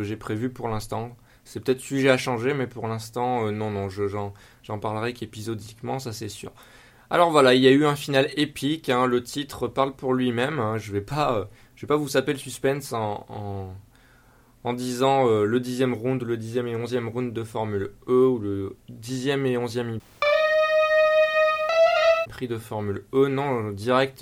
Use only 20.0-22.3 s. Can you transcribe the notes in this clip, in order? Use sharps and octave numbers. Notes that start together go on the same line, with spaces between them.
D5
D#5
E5
F5
D#5
E5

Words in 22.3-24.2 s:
prix de Formule E. Non, direct